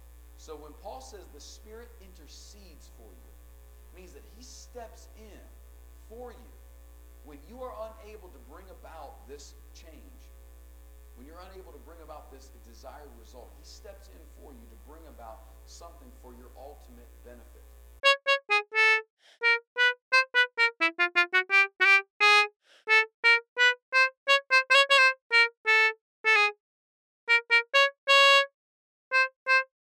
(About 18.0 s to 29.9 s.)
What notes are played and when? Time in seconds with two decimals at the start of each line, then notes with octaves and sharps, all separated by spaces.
18.05 C#5
18.27 C#5
18.51 G#4
18.74 A4
19.43 A#4
19.78 B4
20.13 C5
20.35 B4
20.59 A#4
20.81 E4
20.99 F4
21.16 F4
21.34 F#4
21.51 G4
21.81 F#4
21.86 G4
22.20 G#4
22.89 A4
23.24 A#4
23.59 B4
23.94 C5
24.28 C#5
24.52 C5
24.71 C5
24.75 C#5
24.90 C#5
24.98 C5
25.32 A#4
25.67 A4
26.26 A4
26.36 G#4
27.29 A#4
27.51 A#4
27.74 C#5
28.09 C#5
29.13 C5
29.48 C5